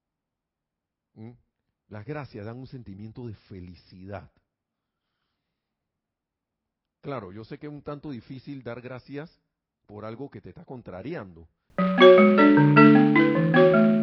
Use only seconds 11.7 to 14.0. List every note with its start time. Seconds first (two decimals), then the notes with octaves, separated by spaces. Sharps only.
11.78 F#3
11.98 B3 F#4 C#5
12.18 G#3
12.38 D4 A4 D5
12.57 D3
12.76 A3 D4 A4
12.95 B3
13.16 E4 B4
13.35 E3
13.54 B3 F#4 C#5
13.74 A3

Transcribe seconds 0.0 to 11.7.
las gracias dan un sentimiento de felicidad. Claro, yo sé que es un tanto difícil dar gracias por algo que te está contrariando,